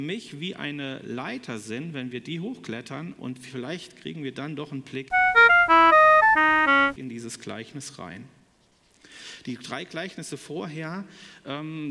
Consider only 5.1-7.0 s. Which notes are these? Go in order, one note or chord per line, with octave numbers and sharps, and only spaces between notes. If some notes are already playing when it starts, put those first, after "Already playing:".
F#5
A#4
F5
E4
D#5
A5
D#4
C#4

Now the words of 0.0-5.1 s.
mich wie eine Leiter sind, wenn wir die hochklettern und vielleicht kriegen wir dann doch einen Blick